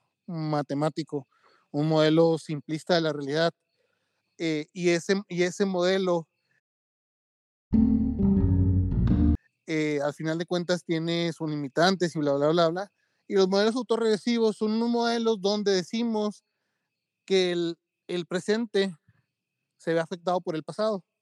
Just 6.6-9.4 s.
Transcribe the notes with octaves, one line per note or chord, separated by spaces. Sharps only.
D1 A3 C4
E1 G3
G#1 F#2
F1 A#1
D#2 F#3 A#3 D4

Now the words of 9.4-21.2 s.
eh, al final de cuentas, tiene sus limitantes y bla, bla, bla, bla. Y los modelos autorregresivos son unos modelos donde decimos que el, el presente se ve afectado por el pasado.